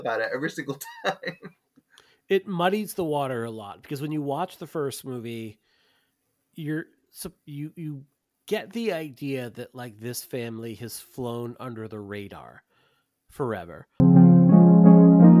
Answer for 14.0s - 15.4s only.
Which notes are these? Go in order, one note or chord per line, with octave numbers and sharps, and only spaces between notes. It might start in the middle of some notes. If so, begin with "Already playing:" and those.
Already playing: C#3 F3 C4
C#3 F3 C4
F3 G#3 C#4
F3 G#3 C#4
F3 A#3 D#4